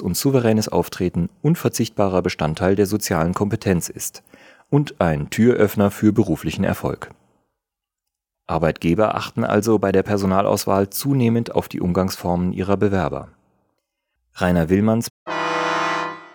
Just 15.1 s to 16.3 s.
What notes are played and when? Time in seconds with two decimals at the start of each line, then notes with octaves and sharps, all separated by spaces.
15.28 G2 E3 D#4 F4 B4 D#5